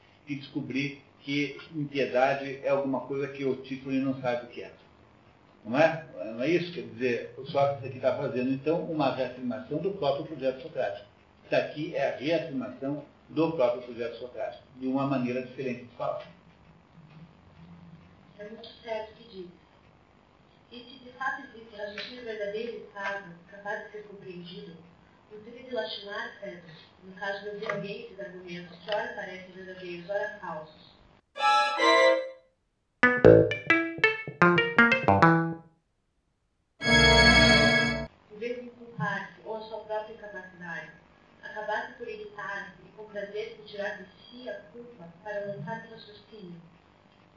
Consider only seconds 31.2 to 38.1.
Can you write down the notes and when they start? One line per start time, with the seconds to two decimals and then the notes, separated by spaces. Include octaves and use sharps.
31.37 D5 G#5 E6
31.78 E4 A#4 C5 D5 C6 B6
33.03 B3
33.25 A1
33.51 D5
33.70 E4
34.04 A4
34.42 F3
34.58 A#4
34.79 A#3
34.92 C5
35.08 G2
35.22 E3
36.84 B1 D3 A#3 E5 G#6 C#7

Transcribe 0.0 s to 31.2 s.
de descobrir que impiedade é alguma coisa que o título não sabe o que é. Não é? Não é isso? Quer dizer, o Sócrates aqui está fazendo, então, uma reafirmação do próprio projeto socrático. Isso aqui é a reafirmação do próprio projeto socrático, de uma maneira diferente de falar. É muito certo que diz. E se de fato existe raciocínio verdadeiro e estável, capaz de ser compreendido, não seria de lastimar, César, no caso de ouvir alguém esses argumentos que ora parecem verdadeiros, ora falsos,